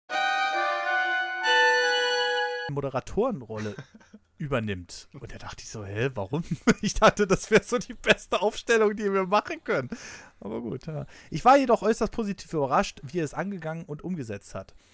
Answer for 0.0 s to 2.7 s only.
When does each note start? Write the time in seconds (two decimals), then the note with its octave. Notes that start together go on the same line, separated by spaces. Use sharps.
0.10 D#5 F#5 G5
0.55 F4 D5
0.86 F#5
1.44 B4 A5 F#6
1.83 G#5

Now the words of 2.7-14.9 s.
Moderatorenrolle übernimmt. Und da dachte ich so, hä, warum? Ich dachte, das wäre so die beste Aufstellung, die wir machen können. Aber gut, ja. Ich war jedoch äußerst positiv überrascht, wie er es angegangen und umgesetzt hat.